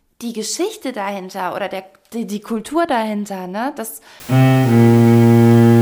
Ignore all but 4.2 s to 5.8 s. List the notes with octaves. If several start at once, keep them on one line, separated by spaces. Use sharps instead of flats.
C3
A#2